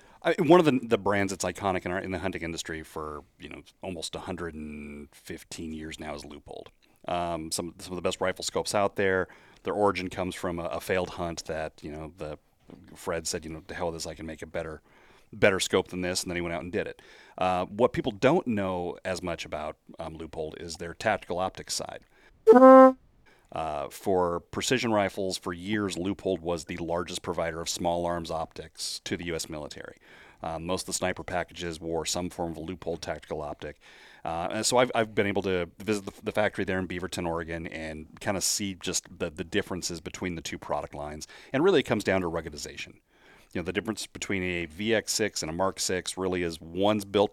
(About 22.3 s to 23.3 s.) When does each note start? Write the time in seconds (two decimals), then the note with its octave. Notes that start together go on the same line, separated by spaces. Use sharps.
22.47 A4
22.53 B3
22.59 C4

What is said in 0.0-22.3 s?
I, one of the, the brands that's iconic in, our, in the hunting industry for you know almost 115 years now is Leupold. Um, some some of the best rifle scopes out there. Their origin comes from a, a failed hunt that you know the Fred said you know the hell with this I can make a better better scope than this, and then he went out and did it. Uh, what people don't know as much about um, Leupold is their tactical optics side.